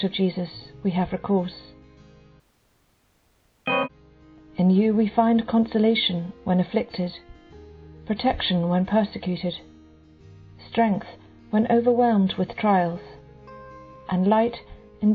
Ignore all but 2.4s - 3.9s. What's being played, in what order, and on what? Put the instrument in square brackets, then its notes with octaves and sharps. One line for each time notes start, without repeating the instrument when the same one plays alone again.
[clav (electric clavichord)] C4 B4 C#5 [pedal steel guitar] D#5